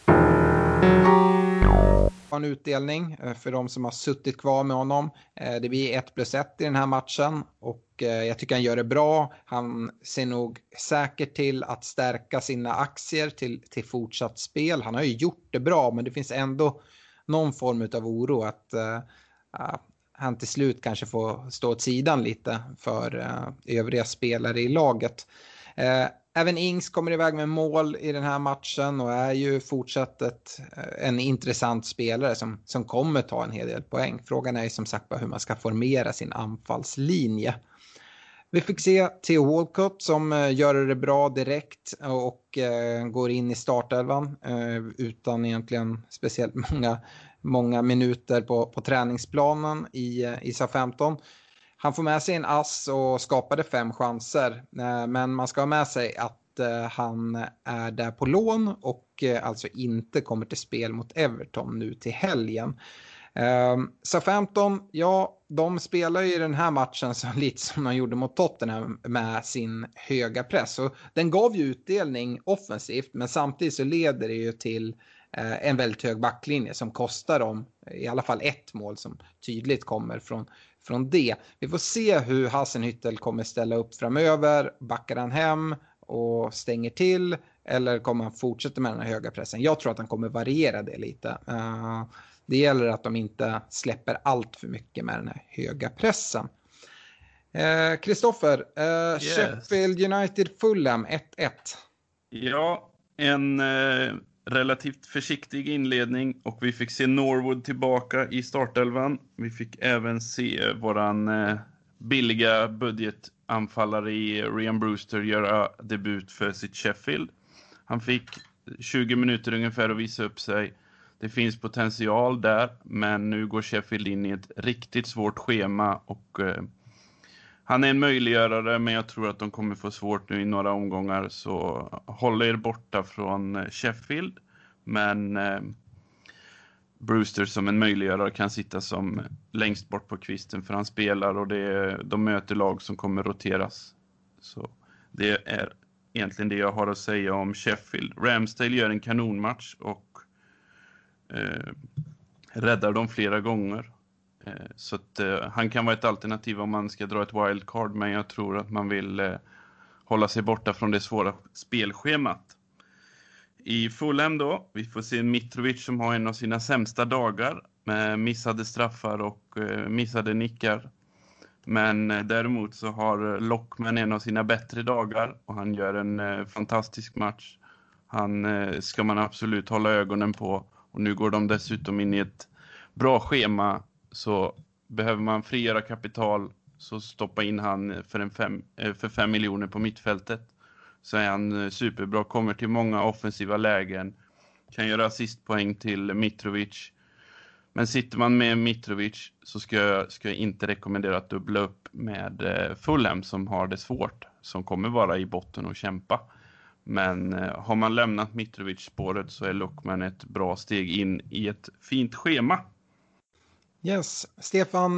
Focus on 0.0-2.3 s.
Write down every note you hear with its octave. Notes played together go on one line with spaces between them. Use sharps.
E1 D#2 F3
F#3
G4 A#5 C#6
G1